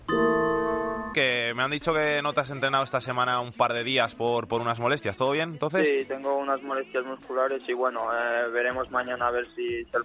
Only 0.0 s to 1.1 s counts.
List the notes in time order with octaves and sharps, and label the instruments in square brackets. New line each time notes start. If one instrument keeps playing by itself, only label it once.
[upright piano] E3 A#3 [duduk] A3 [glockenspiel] C6 D#6 A6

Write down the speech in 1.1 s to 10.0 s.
Que me han dicho que no te has entrenado esta semana un par de días por, por unas molestias. ¿Todo bien entonces? Sí, tengo unas molestias musculares y bueno, eh, veremos mañana a ver si, si al